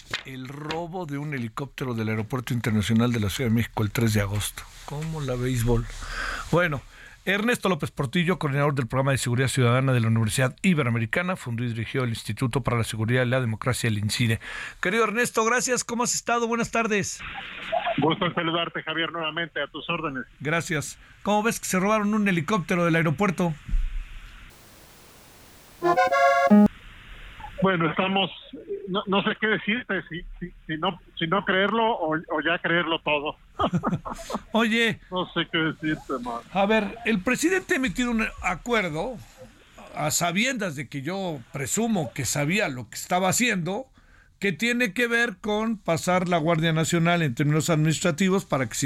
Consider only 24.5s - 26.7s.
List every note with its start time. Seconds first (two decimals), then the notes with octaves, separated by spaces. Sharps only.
25.83 E3 F4
25.97 C5 F#5
26.11 C#5 F5
26.50 G#3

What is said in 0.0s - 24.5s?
el robo de un helicóptero del Aeropuerto Internacional de la Ciudad de México el 3 de agosto. ¿Cómo la béisbol? Bueno, Ernesto López Portillo, coordinador del programa de seguridad ciudadana de la Universidad Iberoamericana, fundó y dirigió el Instituto para la Seguridad y la Democracia, el INCIDE. Querido Ernesto, gracias. ¿Cómo has estado? Buenas tardes. Gusto en saludarte, Javier, nuevamente a tus órdenes. Gracias. ¿Cómo ves que se robaron un helicóptero del aeropuerto?